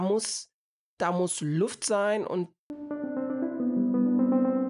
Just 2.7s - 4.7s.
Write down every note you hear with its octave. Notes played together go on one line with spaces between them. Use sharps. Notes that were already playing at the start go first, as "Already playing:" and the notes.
Already playing: D4
D4
C4
C4
D4
E4
B3
G3
B3
D4
C4
C4
C4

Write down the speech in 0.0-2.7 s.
muss da muss Luft sein und